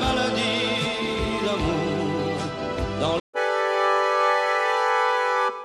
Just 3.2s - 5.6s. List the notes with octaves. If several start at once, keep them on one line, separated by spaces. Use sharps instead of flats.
G4 A4 B4 D5 G#5 B5